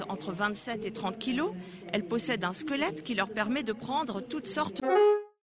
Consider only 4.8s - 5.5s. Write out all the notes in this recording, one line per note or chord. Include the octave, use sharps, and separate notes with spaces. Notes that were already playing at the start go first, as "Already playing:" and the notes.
C4
F#4
G#4